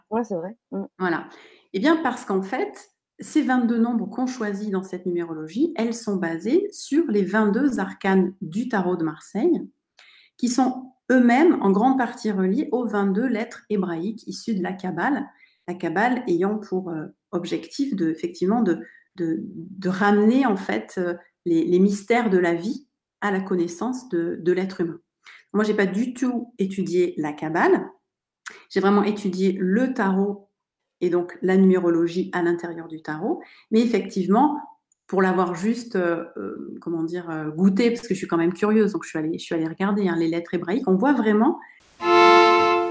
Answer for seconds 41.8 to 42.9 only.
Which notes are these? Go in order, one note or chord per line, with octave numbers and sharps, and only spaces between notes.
F4 A4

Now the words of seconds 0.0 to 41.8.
Oui, c'est vrai. Mm. Voilà. Eh bien, parce qu'en fait, ces 22 nombres qu'on choisit dans cette numérologie, elles sont basées sur les 22 arcanes du tarot de Marseille, qui sont eux-mêmes en grande partie reliés aux 22 lettres hébraïques issues de la Kabbale, la Kabbale ayant pour euh, objectif de, effectivement de, de, ramener en fait euh, les, mystères de la vie à la connaissance de, l'être humain. Moi, j'ai pas du tout étudié la Kabbale, j'ai vraiment étudié le tarot et donc la numérologie à l'intérieur du tarot. Mais effectivement, pour l'avoir juste, euh, euh, comment dire, goûté, parce que je suis quand même curieuse, donc je suis allée, je suis allée regarder hein, les lettres hébraïques, on voit vraiment